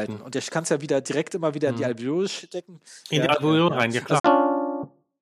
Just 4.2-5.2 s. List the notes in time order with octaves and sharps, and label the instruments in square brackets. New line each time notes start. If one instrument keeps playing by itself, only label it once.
[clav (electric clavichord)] C#4 D4 F4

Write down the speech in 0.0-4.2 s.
halten. Und ich kann es ja wieder direkt immer wieder mhm. in die mhm. Alveole stecken. In ja, die Alveole rein, ja klar.